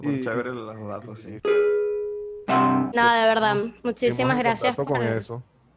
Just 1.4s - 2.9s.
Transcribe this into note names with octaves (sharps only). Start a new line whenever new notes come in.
G#4 B4
G2 C3 E5 F#5 C6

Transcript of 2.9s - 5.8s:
no, de verdad, muchísimas gracias con eso.